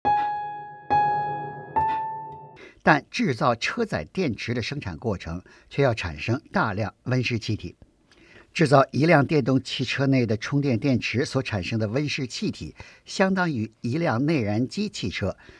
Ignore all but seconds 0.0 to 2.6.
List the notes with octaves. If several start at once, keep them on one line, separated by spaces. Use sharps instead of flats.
G#5
G#5
A5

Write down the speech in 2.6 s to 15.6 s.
但制造车载电池的生产过程却要产生大量温室气体。制造一辆电动汽车内的充电电池所产生的温室气体，相当于一辆内燃机汽车